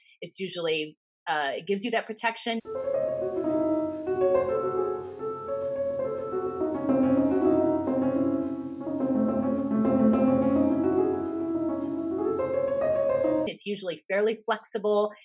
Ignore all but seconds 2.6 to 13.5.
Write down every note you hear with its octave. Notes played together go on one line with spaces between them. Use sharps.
A4
C5
C#5
D#5
C#5
F#4
E4
D#4
E4
F#4
C#5
C5
A4
F#4
G#4
A4
C#5
C#5
C#5
C#5
C5
A4
A4
F#4
F#4
D#4
C#4
C4
C#4
D#4
F#4
E4
D#4
D#4
C4
C#4
E4
C#4
D#4
C4
A3
C4
C#4
A3
C4
A3
C4
C#4
C#4
D#4
E4
F#4
G#4
E4
E4
D#4
C#4
E4
E4
F#4
G#4
A4
C5
C#5
C#5
D#5
C#5
C5
D#4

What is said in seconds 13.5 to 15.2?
It's usually fairly flexible.